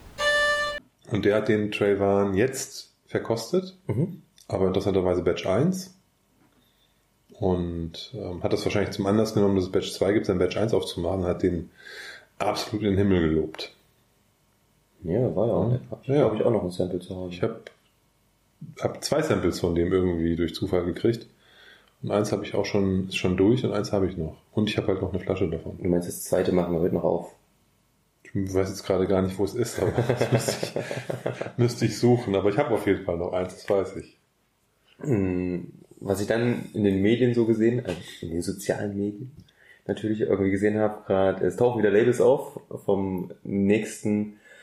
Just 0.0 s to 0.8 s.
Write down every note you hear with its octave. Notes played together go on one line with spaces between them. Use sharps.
D5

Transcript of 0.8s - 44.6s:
Und der hat den Trayvan jetzt verkostet, Mhm. aber interessanterweise Batch 1. Und ähm, hat das wahrscheinlich zum Anlass genommen, dass es Batch 2 gibt, sein Batch 1 aufzumachen, hat den absolut in den Himmel gelobt. Ja, war ja auch nett. Ich Ja. glaube ich auch noch ein Sample zu Hause. Ich habe hab zwei Samples von dem irgendwie durch Zufall gekriegt. Und eins habe ich auch schon, ist schon durch und eins habe ich noch. Und ich habe halt noch eine Flasche davon. Du meinst, das zweite machen wir heute noch auf. Ich weiß jetzt gerade gar nicht, wo es ist, aber das müsste ich, müsste ich suchen. Aber ich habe auf jeden Fall noch eins, das weiß ich. Was ich dann in den Medien so gesehen, also in den sozialen Medien natürlich irgendwie gesehen habe, gerade es tauchen wieder Labels auf vom nächsten